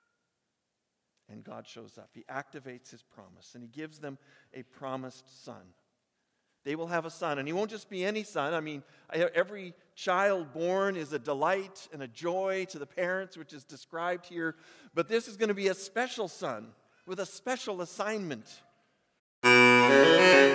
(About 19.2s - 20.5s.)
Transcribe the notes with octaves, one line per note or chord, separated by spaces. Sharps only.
B2
C#3
E3
F#3
C#3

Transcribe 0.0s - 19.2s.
And God shows up. He activates his promise, and he gives them a promised son they will have a son. And he won't just be any son. I mean, every child born is a delight and a joy to the parents, which is described here. But this is going to be a special son with a special assignment.